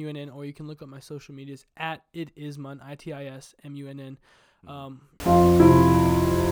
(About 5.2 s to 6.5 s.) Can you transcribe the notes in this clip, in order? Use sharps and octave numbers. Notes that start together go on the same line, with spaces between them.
F2 F4
C3 E4